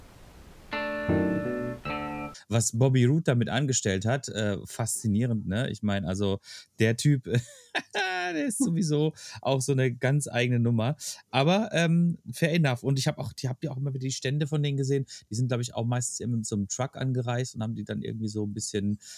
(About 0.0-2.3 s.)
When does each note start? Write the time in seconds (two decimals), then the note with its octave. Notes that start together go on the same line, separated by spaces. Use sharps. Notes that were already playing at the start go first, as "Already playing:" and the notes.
0.73 A3 D4
1.08 F#2 A2 D#3
1.45 B2
1.85 D2 D3 E6